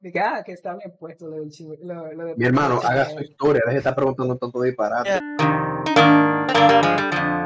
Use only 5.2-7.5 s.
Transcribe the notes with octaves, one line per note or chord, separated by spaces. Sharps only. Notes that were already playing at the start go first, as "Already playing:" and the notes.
Already playing: D4
F2 C3 D#3
D#4
G#2 D#3 A#3 D4
C4
G2 D3 A#3 D4
G3 A#3
F3 G#3
G3
F2 D3 F3